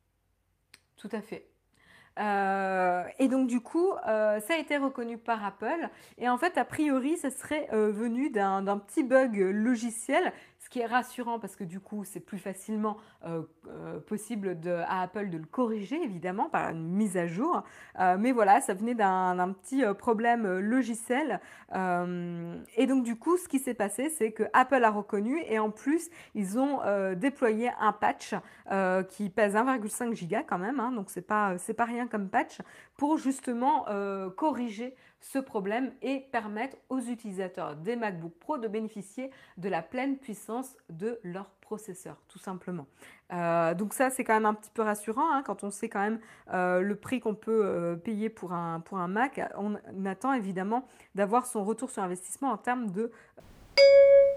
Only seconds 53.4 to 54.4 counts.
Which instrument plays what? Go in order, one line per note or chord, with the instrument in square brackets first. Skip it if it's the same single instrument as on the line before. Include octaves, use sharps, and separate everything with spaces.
[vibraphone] C#5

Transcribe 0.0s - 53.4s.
Tout à fait. Euh, et donc du coup, euh, ça a été reconnu par Apple. Et en fait, a priori, ça serait euh, venu d'un petit bug logiciel qui est rassurant parce que du coup c'est plus facilement euh, euh, possible à Apple de le corriger évidemment par une mise à jour. Euh, mais voilà, ça venait d'un petit problème logiciel. et donc du coup ce qui s'est passé c'est que Apple a reconnu et en plus ils ont déployé un patch qui pèse 1,5 giga quand même, hein, donc c'est pas pas rien comme patch pour justement corriger ce problème et permettre aux utilisateurs des MacBook Pro de bénéficier de la pleine puissance de leur processeur, tout simplement. Euh, donc ça, c'est quand même un petit peu rassurant hein, quand on sait quand même euh, le prix qu'on peut euh, payer pour un, pour un Mac. On, attend évidemment d'avoir son retour sur investissement en termes de